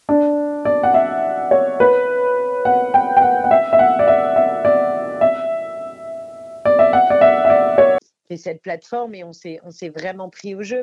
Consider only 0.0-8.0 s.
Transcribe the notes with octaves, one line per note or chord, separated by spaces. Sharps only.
D4
D5
F#5
E5
C#5
B4
F#5
G5
G5
F#5
F#5
E5
E5
F#5
D5
E5
E5
D5
E5
D5
E5
F#5
D5
E5
E5
D5
C#5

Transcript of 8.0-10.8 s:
C'est cette plateforme et on s'est, vraiment pris au jeu.